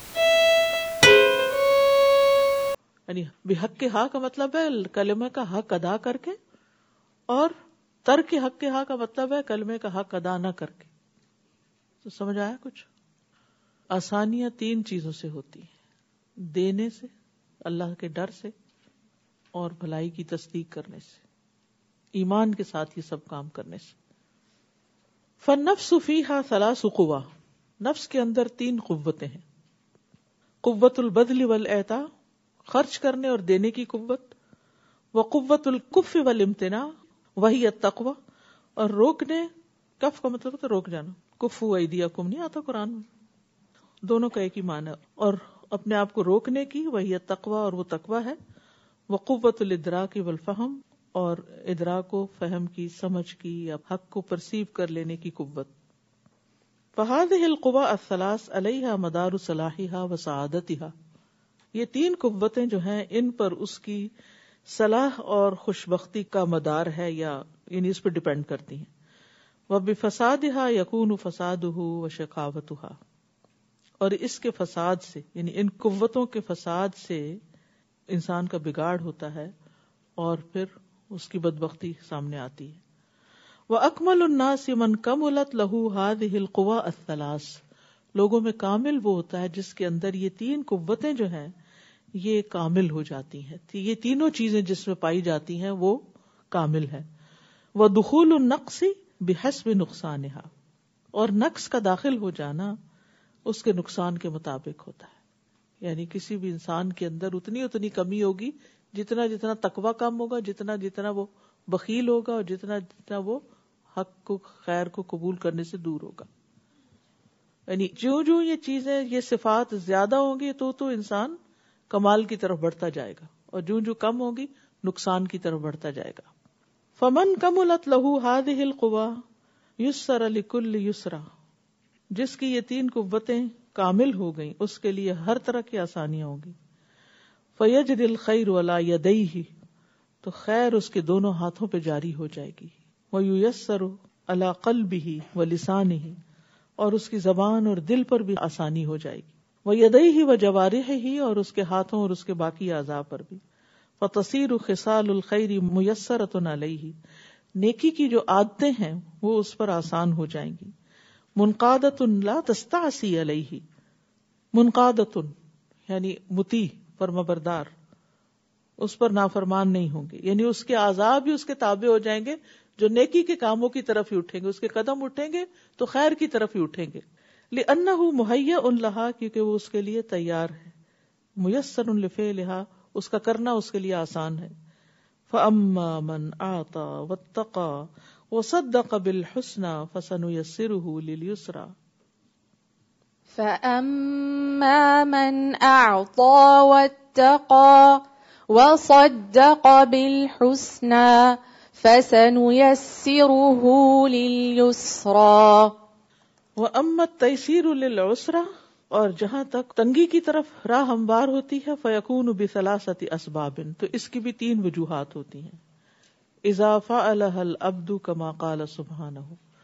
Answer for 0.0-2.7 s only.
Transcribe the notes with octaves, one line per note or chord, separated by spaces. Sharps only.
E5
B4 C5
C#5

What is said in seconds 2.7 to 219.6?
یعنی حق کے ہاں کا مطلب ہے کلمے کا حق ادا کر کے اور تر کے حق کے ہاں کا مطلب ہے کلمے کا حق ادا نہ کر کے تو سمجھ آیا کچھ آسانیاں تین چیزوں سے ہوتی ہیں دینے سے اللہ کے ڈر سے اور بھلائی کی تصدیق کرنے سے ایمان کے ساتھ یہ سب کام کرنے سے فنف صفی سلا سخوا نفس کے اندر تین قوتیں ہیں قوت البدل والاعطاء خرچ کرنے اور دینے کی قوت وہ قوت القف و وہی اقوا اور روکنے کف کا مطلب تو روک جانا ہوا ایدیا کم نہیں آتا قرآن میں دونوں کا ایک ہی معنی اور اپنے آپ کو روکنے کی وہی تقوا اور وہ تقوا ہے وہ قوت الدرا کی والفہم اور ادرا کو فہم کی سمجھ کی یا حق کو پرسیو کر لینے کی قوت فہاد ہل قبا اصلاس علیہ مدار صلاحیہ و سعادت ہا یہ تین قوتیں جو ہیں ان پر اس کی صلاح اور خوش بختی کا مدار ہے یا یعنی اس پر ڈپینڈ کرتی ہیں وہ بے فساد ہا یقون و فساد ہا اور اس کے فساد سے یعنی ان قوتوں کے فساد سے انسان کا بگاڑ ہوتا ہے اور پھر اس کی بدبختی سامنے آتی ہے وہ اکمل الناس من کم الت لہو ہاد ہلقوا اطلاس لوگوں میں کامل وہ ہوتا ہے جس کے اندر یہ تین قوتیں جو ہیں یہ کامل ہو جاتی ہیں یہ تینوں چیزیں جس میں پائی جاتی ہیں وہ کامل ہے وہ نقص بحث نقصان یہاں اور نقص کا داخل ہو جانا اس کے نقصان کے مطابق ہوتا ہے یعنی کسی بھی انسان کے اندر اتنی اتنی کمی ہوگی جتنا جتنا تکوا کم ہوگا جتنا جتنا وہ بکیل ہوگا اور جتنا جتنا وہ حق کو خیر کو قبول کرنے سے دور ہوگا یعنی جو جو یہ چیزیں یہ صفات زیادہ ہوں گی تو تو انسان کمال کی طرف بڑھتا جائے گا اور جو جو کم ہوگی نقصان کی طرف بڑھتا جائے گا فمن کم الت لہو ہاد ہل قوا یوسر علی کل یوسرا جس کی یہ تین قوتیں کامل ہو گئی اس کے لیے ہر طرح کی آسانیاں ہوں گی فیج دل خیر ولا یا دئی ہی تو خیر اس کے دونوں ہاتھوں پہ جاری ہو جائے گی اللہ القل بھی و لسان ہی اور اس کی زبان اور دل پر بھی آسانی ہو جائے گی وہ یدئی ہی وہ جوارح ہی اور اس کے ہاتھوں اور اس کے باقی اعضاء پر بھی وہ تصیر خسال الخری میسر اتن ہی نیکی کی جو عادتیں ہیں وہ اس پر آسان ہو جائیں گی منقادت لا تستعصی علیہ منقادت یعنی متی فرم بردار اس پر نافرمان نہیں ہوں گے یعنی اس کے آزاد بھی اس کے تابع ہو جائیں گے جو نیکی کے کاموں کی طرف ہی اٹھیں گے اس کے قدم اٹھیں گے تو خیر کی طرف ہی اٹھیں گے لن مہیا ان لہا کیونکہ وہ اس کے لیے تیار ہے میسر ان لفے لہا اس کا کرنا اس کے لیے آسان ہے آتا سد قبل حسنا فسن سر أعطى واتقى وصدق بالحسنى فن سرا و امترا اور جہاں تک تنگی کی طرف راہ ہموار ہوتی ہے فیقون اسبابن تو اس کی بھی تین وجوہات ہوتی ہیں اضافہ الحل ابدو کما قال سبحان ہو